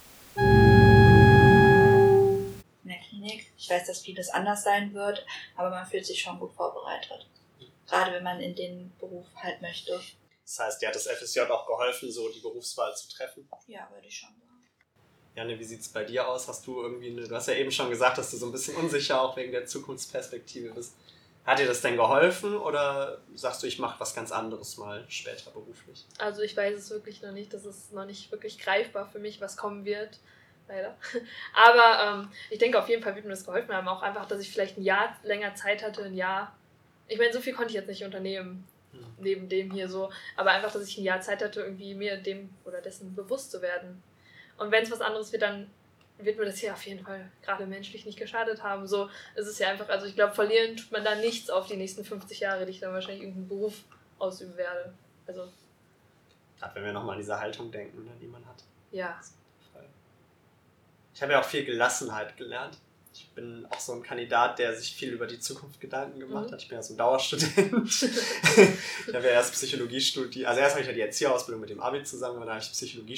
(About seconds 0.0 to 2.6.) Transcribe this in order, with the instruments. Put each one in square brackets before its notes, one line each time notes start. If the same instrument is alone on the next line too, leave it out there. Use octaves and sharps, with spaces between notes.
[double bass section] F#1 C2 [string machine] A2 [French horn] G4 [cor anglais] G#5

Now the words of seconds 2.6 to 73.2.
in der Klinik. Ich weiß, dass vieles anders sein wird, aber man fühlt sich schon gut vorbereitet. Gerade wenn man in den Beruf halt möchte. Das heißt, dir hat das FSJ auch geholfen, so die Berufswahl zu treffen. Ja, würde ich schon sagen. Janne, wie sieht es bei dir aus? Hast du irgendwie eine, du hast ja eben schon gesagt, dass du so ein bisschen unsicher auch wegen der Zukunftsperspektive bist. Hat dir das denn geholfen oder sagst du, ich mache was ganz anderes mal später beruflich? Also ich weiß es wirklich noch nicht, das ist noch nicht wirklich greifbar für mich, was kommen wird. Leider. Aber ähm, ich denke, auf jeden Fall wird mir das geholfen haben. Auch einfach, dass ich vielleicht ein Jahr länger Zeit hatte, ein Jahr. Ich meine, so viel konnte ich jetzt nicht unternehmen, Hm. Neben dem hier so. Aber einfach, dass ich ein Jahr Zeit hatte, irgendwie mir dem oder dessen bewusst zu werden. Und wenn es was anderes wird, dann wird mir das hier auf jeden Fall gerade menschlich nicht geschadet haben. So ist es ja einfach, also ich glaube, verlieren tut man da nichts auf die nächsten 50 Jahre, die ich dann wahrscheinlich irgendeinen Beruf ausüben werde. Also, Gerade wenn wir nochmal an diese Haltung denken, ne, die man hat. ja. Ich habe ja auch viel Gelassenheit gelernt. Ich bin auch so ein Kandidat, der sich viel über die Zukunft Gedanken gemacht Mhm. hat. Ich bin ja so ein Dauerstudent. ich habe ja erst Psychologie studiert. Also erst habe ich ja die Erzieherausbildung mit dem Abi zusammen, dann habe ich Psychologie